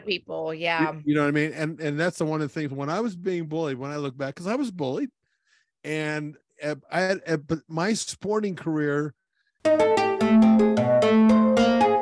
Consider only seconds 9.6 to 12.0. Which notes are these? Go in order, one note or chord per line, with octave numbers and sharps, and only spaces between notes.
D#4
A4
G4
A3
C4
G#4
B2
A3
C5
A#3
G#4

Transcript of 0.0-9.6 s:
people yeah You know what I mean? And and that's the one of the things when I was being bullied, when I look back, because I was bullied, and I had, but my sporting career